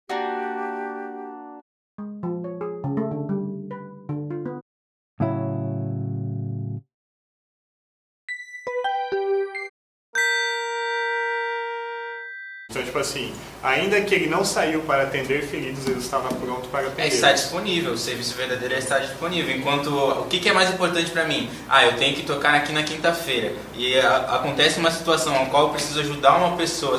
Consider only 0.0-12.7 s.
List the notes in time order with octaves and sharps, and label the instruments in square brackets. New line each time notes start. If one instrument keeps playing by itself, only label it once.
[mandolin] A#3 D4 F#4 [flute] G4
[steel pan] G#3
F3
C#5
G#4
C#3
A3
D3
G3
B4
D3
F4
B3
[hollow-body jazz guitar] A2 C#3 F#3 E4
[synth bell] B6
B4
G5
G4
C7
[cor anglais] A#4 [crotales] G6 B6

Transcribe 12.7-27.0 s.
Então, tipo assim, ainda que ele não saiu para atender feridos, ele estava pronto para é atender. estar disponível, o serviço verdadeiro é estar disponível. Enquanto, o que, que é mais importante pra mim? Ah, eu tenho que tocar aqui na quinta-feira. E a- acontece uma situação na qual eu preciso ajudar uma pessoa.